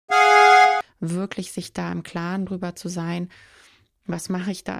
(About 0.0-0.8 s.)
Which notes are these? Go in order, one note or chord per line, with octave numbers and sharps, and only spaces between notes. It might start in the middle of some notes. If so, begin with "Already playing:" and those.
G#4 F5 F#5 G#5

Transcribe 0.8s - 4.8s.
wirklich sich da im Klaren drüber zu sein, Was mache ich da?